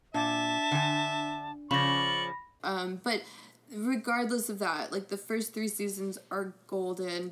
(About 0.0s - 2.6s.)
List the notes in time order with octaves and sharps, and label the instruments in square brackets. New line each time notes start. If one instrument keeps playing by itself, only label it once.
[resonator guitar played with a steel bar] A#2 [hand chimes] D4 [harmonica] E5 [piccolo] A5
[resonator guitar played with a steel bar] D3 G#5
[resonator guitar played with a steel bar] C#3 F3 C#4 [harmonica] D5 C#6 [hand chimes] B5 A#6 [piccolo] F#7